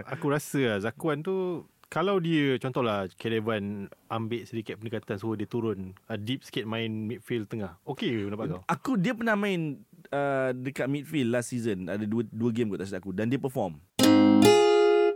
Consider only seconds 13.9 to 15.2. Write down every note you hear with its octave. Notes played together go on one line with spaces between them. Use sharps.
G#2 C4
F4 G#4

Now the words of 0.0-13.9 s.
Aku rasa lah Zakuan tu kalau dia contohlah Kerevan ambil sedikit pendekatan suruh dia turun uh, deep sikit main midfield tengah. Okey ke pendapat kau? Aku dia pernah main uh, dekat midfield last season ada dua dua game kot tak aku dan dia perform.